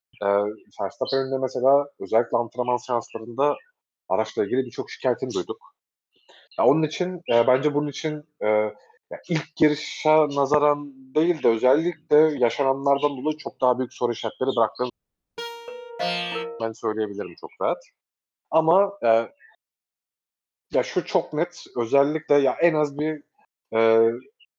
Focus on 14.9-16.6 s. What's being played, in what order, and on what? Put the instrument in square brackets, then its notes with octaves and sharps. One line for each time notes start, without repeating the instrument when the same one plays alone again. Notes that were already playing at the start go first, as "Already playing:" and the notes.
[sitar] A#4
[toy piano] B4
[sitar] F3 A#3 [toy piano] C5 D#5 F5
[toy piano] E4 A#4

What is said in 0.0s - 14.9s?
e, Verstappen'in de mesela özellikle antrenman seanslarında araçla ilgili birçok şikayetini duyduk. Ya onun için e, bence bunun için e, ya ilk yarışa nazaran değil de özellikle yaşananlardan dolayı çok daha büyük soru işaretleri bıraktığını